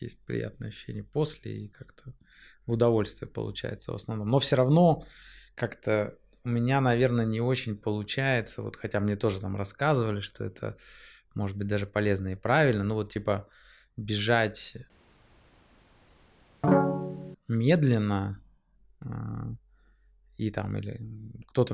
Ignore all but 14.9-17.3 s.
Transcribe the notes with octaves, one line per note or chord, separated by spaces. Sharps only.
D3 F#3 C#4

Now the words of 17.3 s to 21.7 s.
медленно, и там, или кто-то